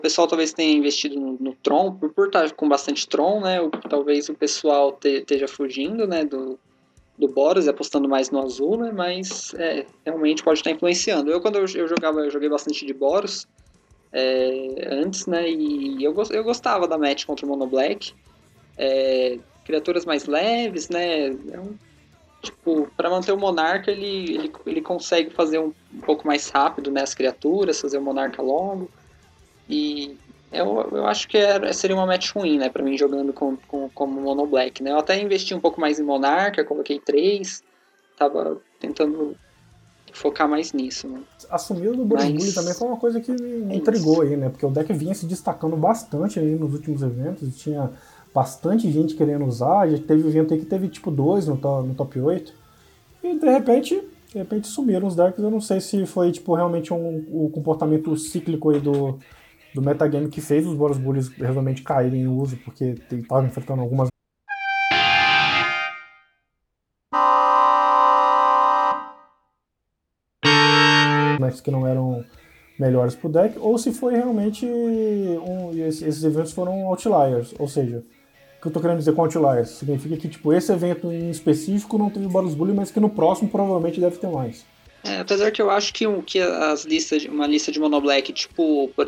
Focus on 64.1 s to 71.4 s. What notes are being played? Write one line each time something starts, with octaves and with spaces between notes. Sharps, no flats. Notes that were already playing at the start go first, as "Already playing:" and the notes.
G5
F4 G#4
D#5 F5 G5
C4 D4 C5 A#5 B5 D#6
D3 A4 A#4 A#5 C#6 G6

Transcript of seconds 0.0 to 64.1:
pessoal talvez tenha investido no, no Tron, por, por estar com bastante Tron, né? O, talvez o pessoal te, esteja fugindo, né? Do, do Boros apostando mais no azul, né? Mas é, realmente pode estar influenciando. Eu, quando eu, eu jogava, eu joguei bastante de Boros é, antes, né? E eu, eu gostava da match contra o Mono Black. É, criaturas mais leves, né? É um, tipo, para manter o monarca, ele, ele, ele consegue fazer um, um pouco mais rápido né, as criaturas, fazer o monarca longo. E eu, eu acho que era, seria uma match ruim, né, pra mim jogando com, com, como Mono Black, né. Eu até investi um pouco mais em Monarca, coloquei três, tava tentando focar mais nisso, né. A sumida do Boros Mas... também foi uma coisa que me intrigou aí, né, porque o deck vinha se destacando bastante aí nos últimos eventos, tinha bastante gente querendo usar, já teve evento aí que teve tipo dois no, no top 8, e de repente de repente sumiram os decks. Eu não sei se foi tipo realmente um, o comportamento cíclico aí do, do metagame que fez os Boros Bullies realmente caírem em uso, porque estavam enfrentando algumas